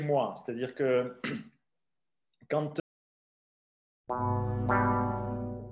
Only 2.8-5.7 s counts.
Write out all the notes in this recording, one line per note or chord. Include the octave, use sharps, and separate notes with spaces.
F1 G#2 B2 B3
B2 G3